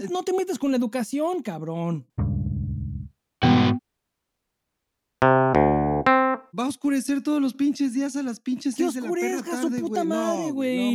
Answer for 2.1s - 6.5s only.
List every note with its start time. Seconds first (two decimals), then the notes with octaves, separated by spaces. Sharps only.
2.18 D#1 C#2 G2
3.43 G#2 B2 E3 G3 B3 F#4
5.22 C3
5.55 D2
6.06 C4